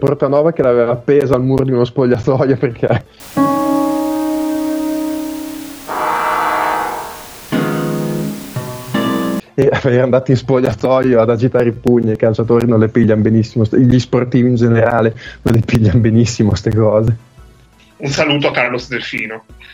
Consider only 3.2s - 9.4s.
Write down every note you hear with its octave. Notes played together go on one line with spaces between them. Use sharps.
C#4 D#4
G#2 B2 D#3 E3 A3
D#3 F3 G#3 B3 C#4 D#4
B2
B1 G#3 C4 E4 A#4 D5